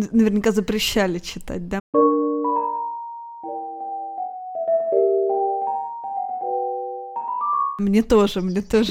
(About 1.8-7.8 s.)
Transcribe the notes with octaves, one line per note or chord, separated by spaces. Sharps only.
D4 A#4 D5 C#6
B5
A#5
E4 A#4 D5 G5
G5
F#5
E5
E5
E5
G4 A#4 D5
G5
G5
A#5
G5
F#5
F#5
F#4 B4 D5 G5
A#5
B5
D6
C#6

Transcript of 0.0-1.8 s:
наверняка запрещали читать, да?